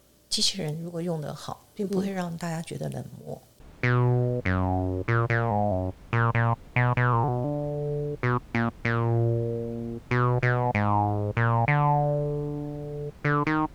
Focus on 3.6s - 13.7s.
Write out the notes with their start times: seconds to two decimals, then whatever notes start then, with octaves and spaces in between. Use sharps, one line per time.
3.83 B2
4.45 F#2
5.08 A#2
5.30 A#2
5.51 G#2
5.71 F#2
6.13 A#2
6.35 A#2
6.76 B2
6.97 B2
7.13 A#2
7.24 D3
7.28 B2
7.44 D3
8.23 B2
8.55 A#2
8.85 A#2
10.11 B2
10.43 B2
10.74 G#2
11.37 A#2
11.68 D3
13.25 D3
13.47 D#3